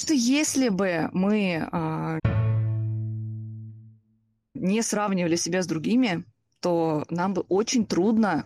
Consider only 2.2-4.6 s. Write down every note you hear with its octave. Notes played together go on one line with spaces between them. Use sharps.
A2 A3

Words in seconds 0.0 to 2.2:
что если бы мы э,